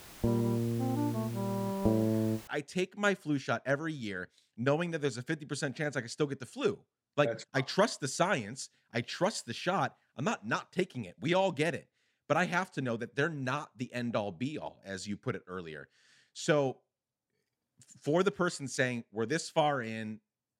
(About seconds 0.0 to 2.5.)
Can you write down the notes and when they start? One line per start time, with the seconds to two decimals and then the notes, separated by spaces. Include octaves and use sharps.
0.24 A#2 G3
0.42 G3
0.79 C4
0.96 D4
1.13 A3
1.31 G3
1.85 A2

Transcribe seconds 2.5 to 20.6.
I take my flu shot every year, knowing that there's a 50% chance I can still get the flu. Like That's I trust the science. I trust the shot. I'm not not taking it. We all get it. But I have to know that they're not the end all be all, as you put it earlier. So for the person saying we're this far in,